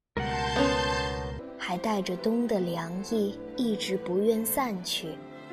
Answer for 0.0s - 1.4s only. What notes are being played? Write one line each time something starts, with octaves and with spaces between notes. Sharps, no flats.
C#2 B2 G3 A#4 F#5 A5 C6 G6
B3 C#4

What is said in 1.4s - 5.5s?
还带着冬的凉意，一直不愿散去。